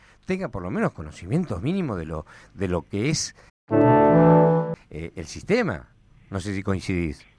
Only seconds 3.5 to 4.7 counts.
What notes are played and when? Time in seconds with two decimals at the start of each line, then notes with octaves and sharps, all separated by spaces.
3.71 D2 A2 D3 A3 D4
3.83 B2
4.09 E3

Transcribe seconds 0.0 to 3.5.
tenga por lo menos conocimientos mínimos de lo, de lo que es